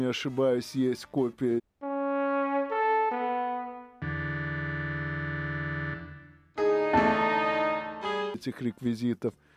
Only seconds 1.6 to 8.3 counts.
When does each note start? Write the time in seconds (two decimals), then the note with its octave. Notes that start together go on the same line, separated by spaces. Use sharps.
1.83 C#4
2.71 A4
3.11 B3
4.02 E2 D3
6.58 A2 D3 D#4 G#4
6.93 E2 A3 A5
8.02 G3 G#4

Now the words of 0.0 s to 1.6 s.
ошибаюсь, есть копия